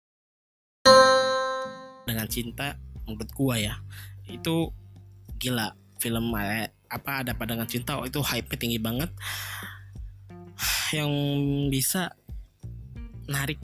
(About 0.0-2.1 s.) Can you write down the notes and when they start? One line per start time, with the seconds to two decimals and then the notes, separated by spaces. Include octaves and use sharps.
0.86 C4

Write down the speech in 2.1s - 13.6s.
Dengan Cinta menurut gua ya. Itu gila film apa Ada Apa Dengan Cinta oh, itu hype tinggi banget yang bisa narik